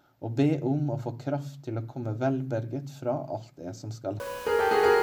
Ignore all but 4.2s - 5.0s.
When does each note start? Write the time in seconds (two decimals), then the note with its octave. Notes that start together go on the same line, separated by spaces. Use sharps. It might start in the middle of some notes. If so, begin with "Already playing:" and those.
Already playing: B4 C#5
4.46 G#4 A#4
4.59 G4 A4
4.71 F#4 G#4
4.83 G#4 A#4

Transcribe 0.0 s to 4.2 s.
og be om å få kraft til å komme velberget fra alt det som skal